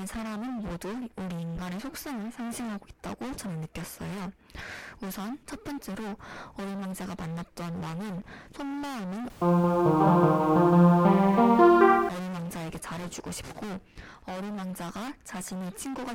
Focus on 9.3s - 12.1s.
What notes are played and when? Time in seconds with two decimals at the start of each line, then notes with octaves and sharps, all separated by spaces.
9.41 F3
9.64 F3
9.86 D#3
10.00 G3
10.07 F3
10.23 D#3
10.40 D#3
10.56 F3
10.72 F3
11.05 G3
11.37 A#3
11.59 F4
11.81 G4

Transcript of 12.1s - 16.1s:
어린 왕자에게 잘해주고 싶고 어린 왕자가 자신의 친구가